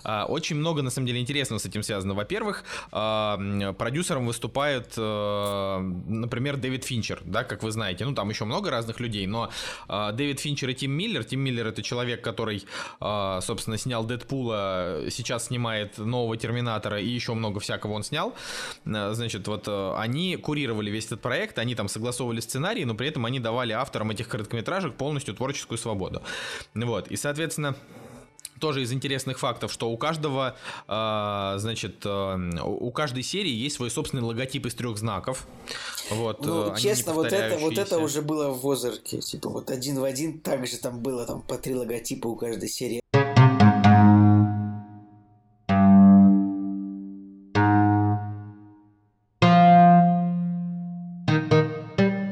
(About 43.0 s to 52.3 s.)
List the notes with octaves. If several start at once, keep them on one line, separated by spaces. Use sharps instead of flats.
C#3
C3
G#2
G#2
G2
G#2
F3
D#3
D#3
G3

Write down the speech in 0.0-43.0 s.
Очень много на самом деле интересного с этим связано. Во-первых, продюсером выступает, э, например, Дэвид Финчер, да, как вы знаете. Ну, там еще много разных людей, но Дэвид Финчер и Тим Миллер. Тим Миллер это человек, который, собственно, снял Дэдпула, сейчас снимает нового Терминатора и еще много всякого он снял. Значит, вот они курировали курировали весь этот проект, они там согласовывали сценарий, но при этом они давали авторам этих короткометражек полностью творческую свободу. Вот, и, соответственно, тоже из интересных фактов, что у каждого, э, значит, э, у каждой серии есть свой собственный логотип из трех знаков. Вот, ну, э, честно, вот это, вот это уже было в Озарке. Типа вот один в один также там было там по три логотипа у каждой серии.